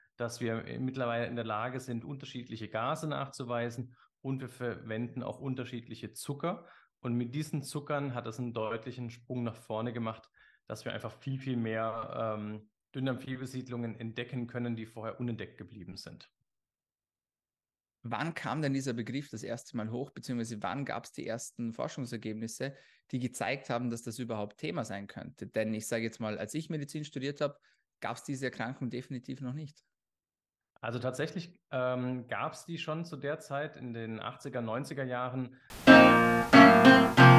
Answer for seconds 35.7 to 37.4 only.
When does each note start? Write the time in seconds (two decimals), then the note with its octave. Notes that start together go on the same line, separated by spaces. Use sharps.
35.87 A#2 F3 A#3 C4 D#4
36.53 A2 F#3 A#3 C#4
36.85 C4
37.17 C3 F3 A#3